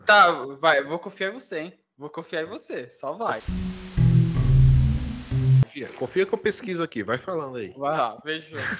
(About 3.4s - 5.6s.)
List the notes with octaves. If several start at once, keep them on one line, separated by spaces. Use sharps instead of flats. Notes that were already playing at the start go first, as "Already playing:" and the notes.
F#3
B2 E3
D1 C3
D2
B3
C3